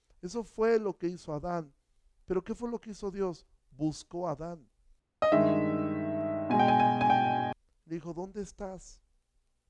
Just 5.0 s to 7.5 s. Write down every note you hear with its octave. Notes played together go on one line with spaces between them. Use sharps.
D#5
G2 D#3 G#3 E5
B2 G#3 G#5
G5
G#5
G#5
G#5
G5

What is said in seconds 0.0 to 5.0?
Eso fue lo que hizo Adán. Pero ¿qué fue lo que hizo Dios? Buscó a Adán.